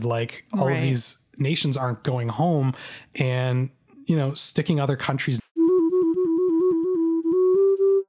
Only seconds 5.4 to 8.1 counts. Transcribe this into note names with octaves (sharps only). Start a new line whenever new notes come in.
E4
F#4
E4
F#4
E4
F#4
E4
F#4
E4
F#4
E4
F#4
E4
E4
F#4
G4
G4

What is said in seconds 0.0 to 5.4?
like all of these nations aren't going home and you know sticking other countries